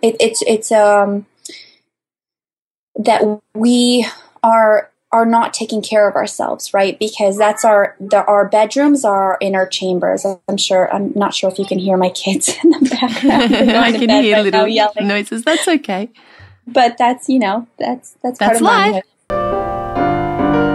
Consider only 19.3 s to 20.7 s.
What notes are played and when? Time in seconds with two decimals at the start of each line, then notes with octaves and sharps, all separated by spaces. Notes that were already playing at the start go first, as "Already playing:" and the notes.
Already playing: A#2 G3 C5 D5
19.52 A#2 G3 G4
19.95 G2 D3 G3 F4
20.39 G2 D3 G3
20.53 A#4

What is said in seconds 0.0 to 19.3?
It, it's it's um that we are are not taking care of ourselves, right? Because that's our the, our bedrooms are inner chambers. I'm sure. I'm not sure if you can hear my kids in the background. I can hear right little noises. That's okay. But that's you know that's that's that's part of